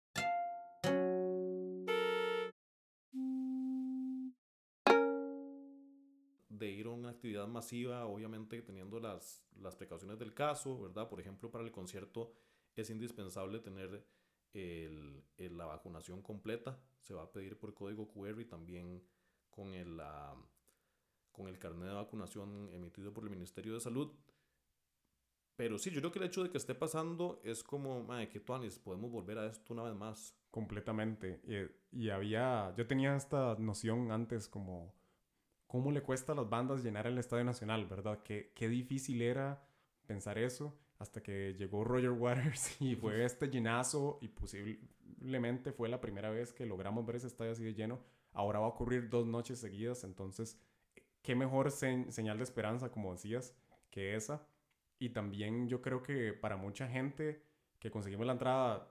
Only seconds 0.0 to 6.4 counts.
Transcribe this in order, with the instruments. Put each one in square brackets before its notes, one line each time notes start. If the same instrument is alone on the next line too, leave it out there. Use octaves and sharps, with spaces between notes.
[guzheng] F5 A5
F#3 C#4
[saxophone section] A4 A#4
[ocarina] C4
[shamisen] C#4 A#4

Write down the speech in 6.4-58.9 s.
de ir a una actividad masiva, obviamente teniendo las, las precauciones del caso, ¿verdad? Por ejemplo, para el concierto es indispensable tener el, la vacunación completa. Se va a pedir por código QR y también con el, con el carnet de vacunación emitido por el Ministerio de Salud. Pero sí, yo creo que el hecho de que esde pasando es como, madre, que tuanis, podemos volver a esto una vez más. Completamente. Y, y, había, yo tenía esta noción antes como, ¿cómo le cuesta a las bandas llenar el Estadio Nacional, verdad? Qué, qué difícil era pensar eso hasta que llegó Roger Waters y fue este llenazo y posiblemente fue la primera vez que logramos ver ese estadio así de lleno. Ahora va a ocurrir dos noches seguidas, entonces, qué mejor señal de esperanza, como decías, que esa. Y también yo creo que para mucha gente que conseguimos la entrada